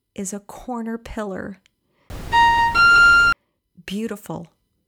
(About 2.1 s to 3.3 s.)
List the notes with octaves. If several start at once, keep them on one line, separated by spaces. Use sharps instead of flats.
A#5
F6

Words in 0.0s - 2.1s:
is a corner pillar,